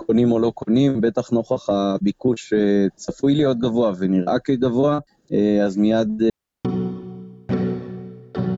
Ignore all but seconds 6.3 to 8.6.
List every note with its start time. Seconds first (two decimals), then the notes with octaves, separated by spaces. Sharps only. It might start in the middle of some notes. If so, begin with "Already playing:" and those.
6.65 B2 F#3 B3 F#4 A4
7.49 B2 F#3 B3 F#4 A4
8.35 B2 F#3 B3 F#4 A4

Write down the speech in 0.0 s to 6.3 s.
קונים או לא קונים, בטח נוכח הביקוש שצפוי להיות גבוה ונראה כגבוה, אז מיד